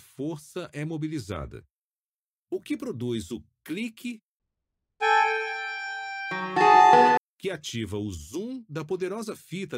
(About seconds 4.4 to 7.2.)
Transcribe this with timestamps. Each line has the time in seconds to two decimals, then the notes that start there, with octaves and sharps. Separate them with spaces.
5.02 A4 G5 G#5
5.24 G5
6.31 F#3
6.56 F#4 G#4 A5
6.93 B3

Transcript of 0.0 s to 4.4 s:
força é mobilizada? O que produz o clique